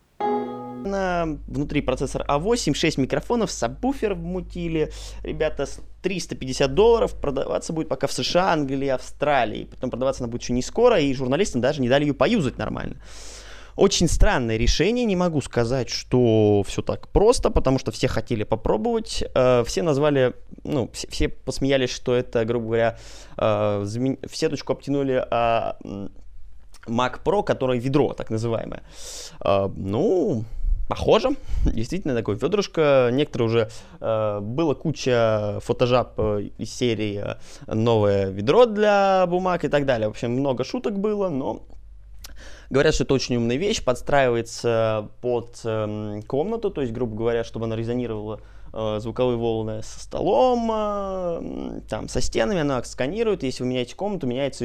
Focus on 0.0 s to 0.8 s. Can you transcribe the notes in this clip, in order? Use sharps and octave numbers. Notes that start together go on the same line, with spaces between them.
B2 G#4